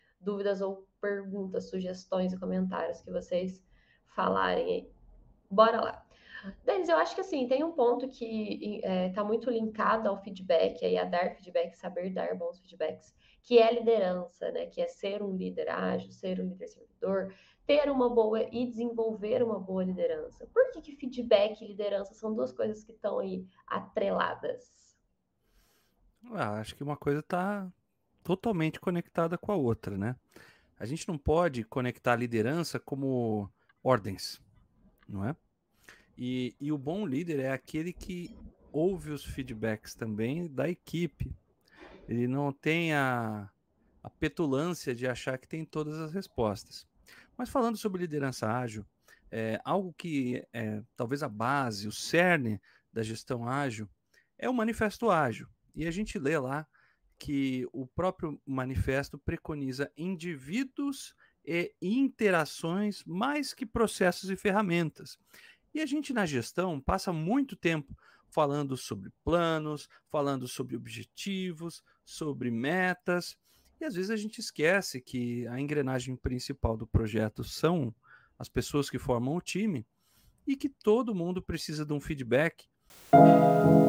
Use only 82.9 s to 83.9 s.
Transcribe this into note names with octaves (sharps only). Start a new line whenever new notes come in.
C#3 E3 G#3 F5
C#3 E3 G#3